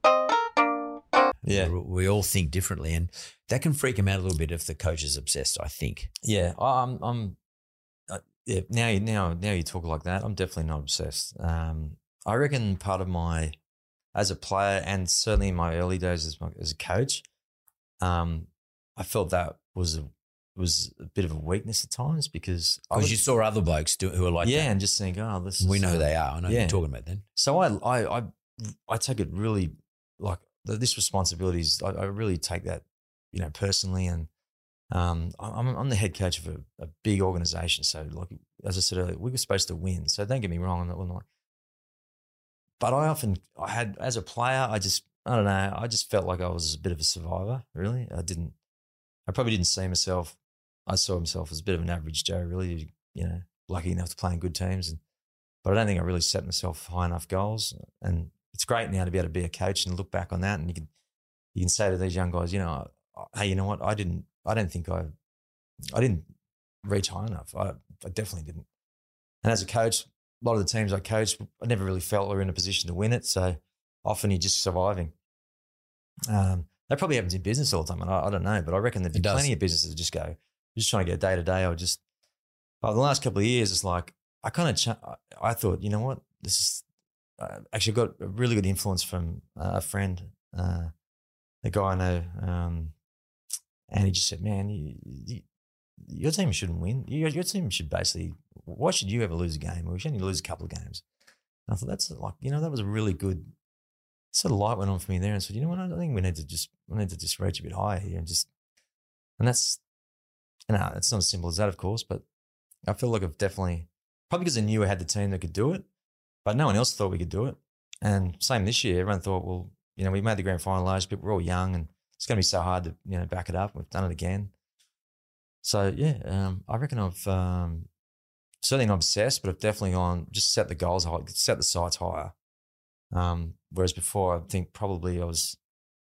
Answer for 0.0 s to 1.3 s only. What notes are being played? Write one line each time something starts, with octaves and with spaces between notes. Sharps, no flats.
C4 D#5
A4 A#4
A#3 D4
A#3 C4 D4 F#4